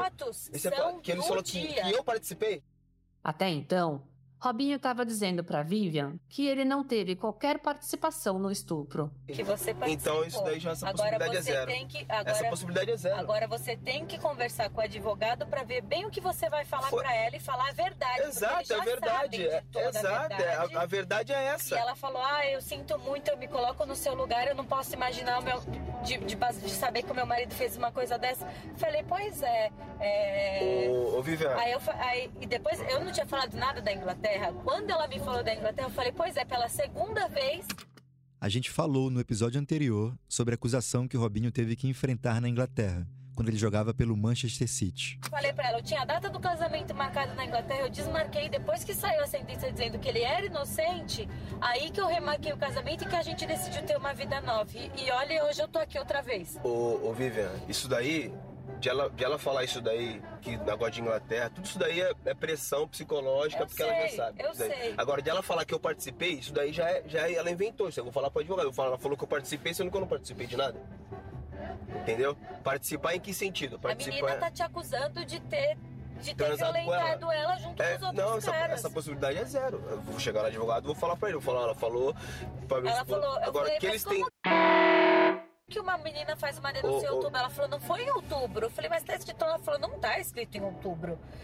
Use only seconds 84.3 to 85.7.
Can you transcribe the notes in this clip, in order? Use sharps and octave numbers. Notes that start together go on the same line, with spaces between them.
F#3 E4